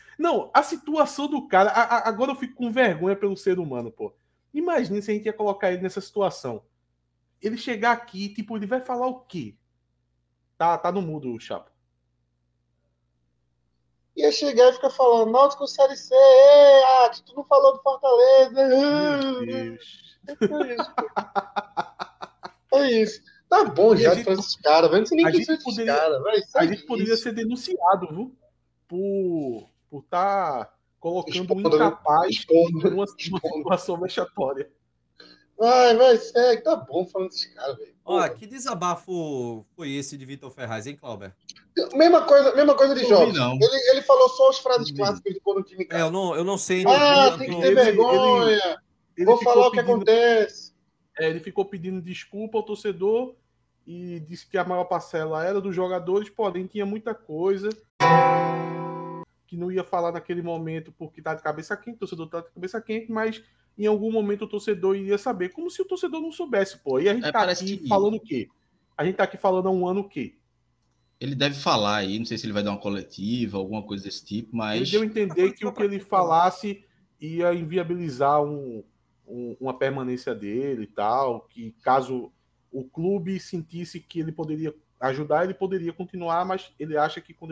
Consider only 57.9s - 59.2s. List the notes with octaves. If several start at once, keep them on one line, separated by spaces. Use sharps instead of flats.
E3 C4 E4 F#4